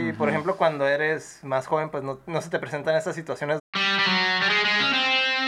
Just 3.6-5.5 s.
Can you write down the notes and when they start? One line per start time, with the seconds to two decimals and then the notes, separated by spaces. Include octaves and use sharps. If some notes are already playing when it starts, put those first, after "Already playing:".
3.76 G3
3.99 G3
4.06 F#3
4.42 G3
4.50 G#3
4.65 G#3
4.79 C#4
4.93 C4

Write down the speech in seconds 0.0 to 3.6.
Sí, por ejemplo, cuando eres más joven, pues no, no se te presentan estas situaciones